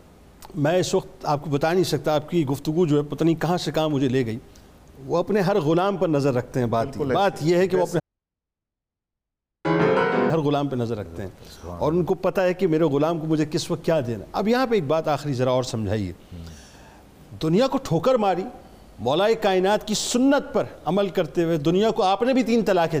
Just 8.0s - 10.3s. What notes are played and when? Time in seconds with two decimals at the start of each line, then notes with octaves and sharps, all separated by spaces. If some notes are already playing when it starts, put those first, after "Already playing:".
9.65 D2 E3 D#4 G#4 C#5 B5
9.79 D#1 A#1 C3 F#3 A4 C5
9.96 A#4 C5 F#5 B5 E6 F#6
10.12 B2 F3 G3 G#3 A#3 B3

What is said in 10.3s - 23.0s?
ہر غلام پہ نظر رکھتے ہیں۔ اور ان کو پتہ ہے کہ میرے غلام کو مجھے کس وقت کیا دینا۔ اب یہاں پہ ایک بات آخری ذرا اور سمجھائیے۔ دنیا کو ٹھوکر ماری مولائے کائنات کی سنت پر عمل کرتے ہوئے دنیا کو آپ نے بھی تین طلاقیں